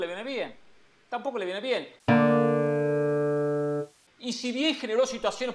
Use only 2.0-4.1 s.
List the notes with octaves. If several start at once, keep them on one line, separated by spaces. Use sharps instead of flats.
D3 A#3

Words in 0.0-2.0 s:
le viene bien. Tampoco le viene bien.